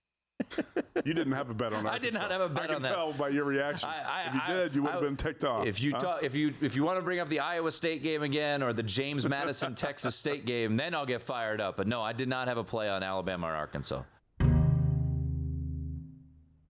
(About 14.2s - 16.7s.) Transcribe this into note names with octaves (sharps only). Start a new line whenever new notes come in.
D#2 C3